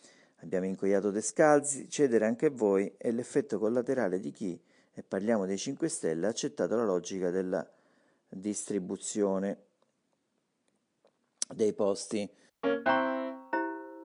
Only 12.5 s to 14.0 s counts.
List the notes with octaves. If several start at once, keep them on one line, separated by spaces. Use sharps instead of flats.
A#3 C#4
C4 E4 C5 G5 A#5 C#6
E4 G4 C5 E5 A#5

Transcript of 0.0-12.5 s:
Abbiamo incoiato Descalzi, cedere anche voi è l'effetto collaterale di chi, e parliamo dei 5 Stelle, ha accettato la logica della distribuzione dei posti.